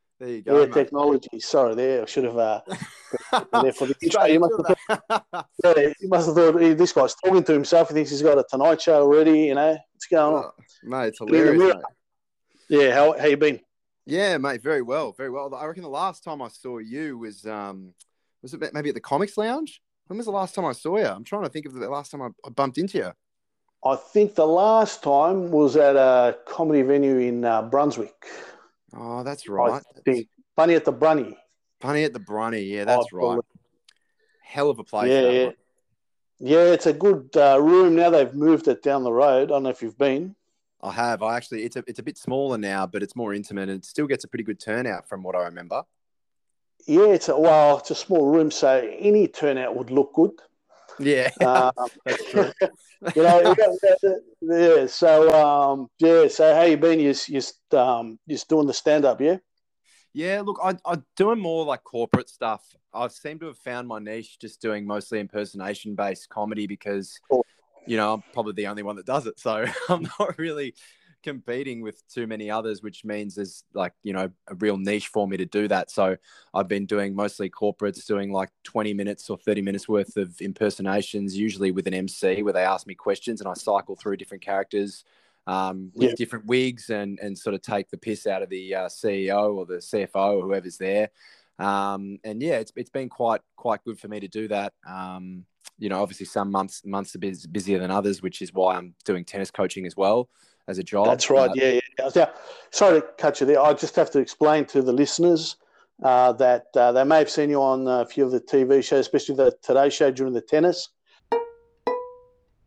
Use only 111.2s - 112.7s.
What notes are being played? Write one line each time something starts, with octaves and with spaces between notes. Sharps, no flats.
A#4
B4